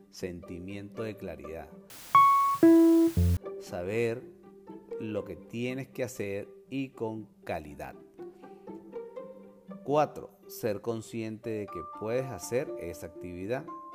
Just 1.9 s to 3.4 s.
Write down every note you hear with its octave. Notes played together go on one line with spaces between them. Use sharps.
C#6
E4
F2